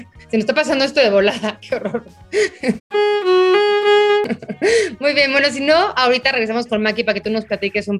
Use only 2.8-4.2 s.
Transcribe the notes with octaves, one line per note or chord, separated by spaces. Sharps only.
G#4
F#4
G#4
G#4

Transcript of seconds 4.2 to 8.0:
Muy bien, bueno, si no, ahorita regresamos con Maki para que tú nos platiques un